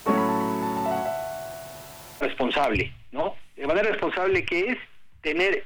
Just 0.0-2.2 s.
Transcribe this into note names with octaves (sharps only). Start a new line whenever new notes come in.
A2 F#3 C#4 F#4 A4 C#6
B5
A5
B5
A5
A5
E5
F#5
E5